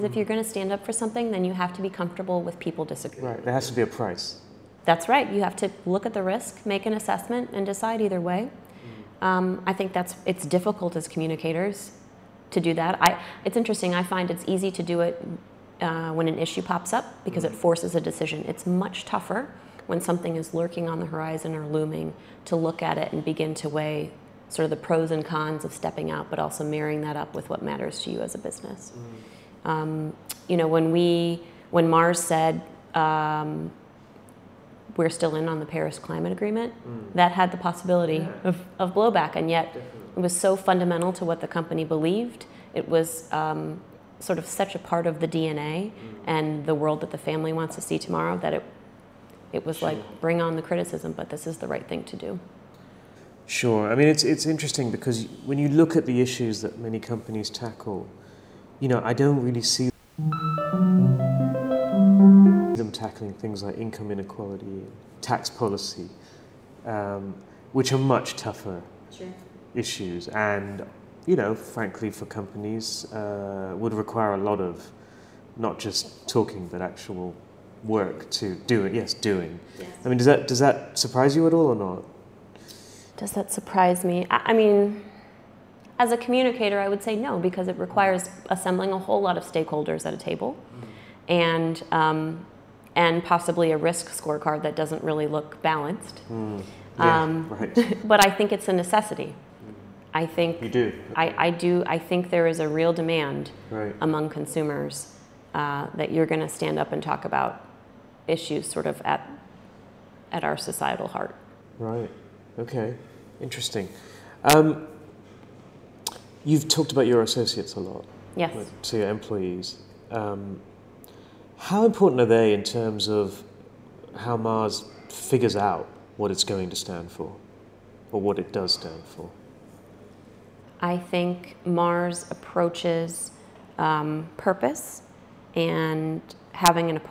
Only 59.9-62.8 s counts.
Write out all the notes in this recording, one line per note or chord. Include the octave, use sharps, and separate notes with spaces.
D#3
E6
D5
F#3
C3
E5
C4
C5
E5
G3
G3
F4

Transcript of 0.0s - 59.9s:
if you're going to stand up for something, then you have to be comfortable with people disagreeing. Right, there has to be a price. That's right. You have to look at the risk, make an assessment, and decide either way. Um, I think that's it's difficult as communicators to do that. I it's interesting. I find it's easy to do it uh, when an issue pops up because it forces a decision. It's much tougher when something is lurking on the horizon or looming to look at it and begin to weigh sort of the pros and cons of stepping out, but also marrying that up with what matters to you as a business. Um, you know, when we when Mars said um, we're still in on the Paris Climate Agreement, that had the possibility of, of blowback, and yet it was so fundamental to what the company believed. It was um, sort of such a part of the DNA and the world that the family wants to see tomorrow that it it was like bring on the criticism, but this is the right thing to do. Sure. I mean, it's, it's interesting because when you look at the issues that many companies tackle, you know, I don't really see